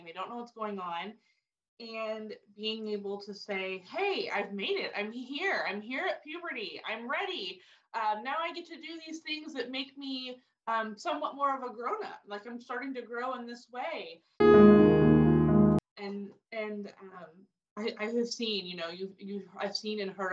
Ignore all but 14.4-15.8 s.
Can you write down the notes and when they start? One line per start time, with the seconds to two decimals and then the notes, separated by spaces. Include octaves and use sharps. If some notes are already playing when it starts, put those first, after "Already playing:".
Already playing: D#2 D#3 F4 G#4
14.54 G#3
14.78 D#3
15.01 D#2
15.25 F4
15.48 G#3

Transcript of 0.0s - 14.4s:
They don't know what's going on. And being able to say hey i've made it. I'm here. I'm here at puberty. I'm ready um, now i get to do these things that make me um, somewhat more of a grown up. Like I'm starting to grow in this way,